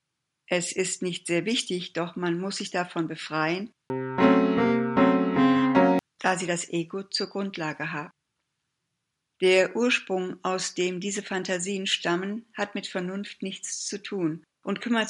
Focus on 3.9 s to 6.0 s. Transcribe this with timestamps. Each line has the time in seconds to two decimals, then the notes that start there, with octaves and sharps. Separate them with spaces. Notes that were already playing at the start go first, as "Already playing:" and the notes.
Already playing: C3
4.18 F#3 A3 C4 C#4
4.57 C3 A#3
4.96 F#3 A3 C4 C#4
5.36 C#3 C4
5.75 F#3 A#3 C#4